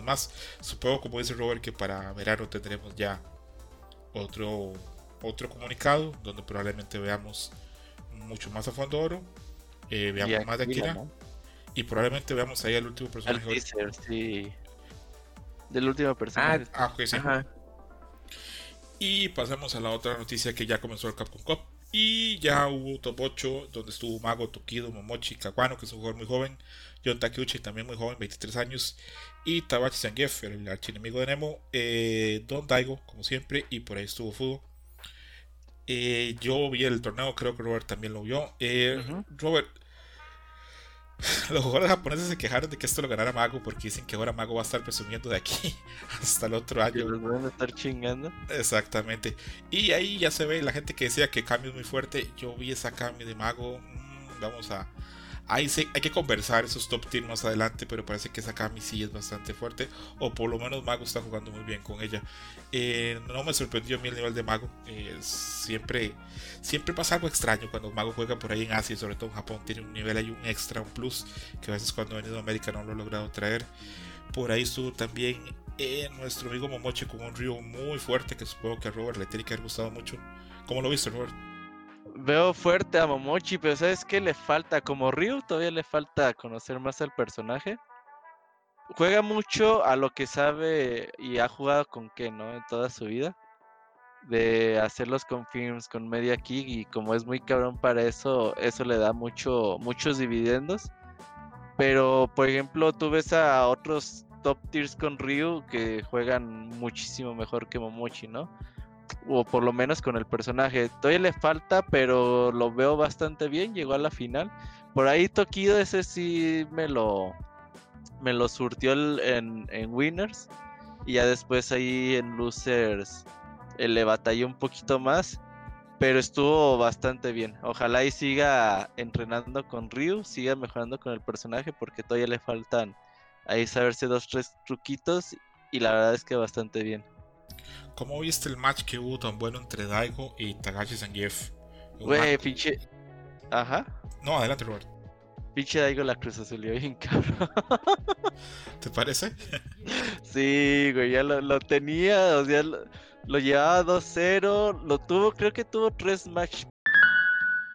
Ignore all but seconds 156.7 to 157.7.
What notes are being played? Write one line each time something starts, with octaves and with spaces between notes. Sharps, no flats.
A6
G#6
F#6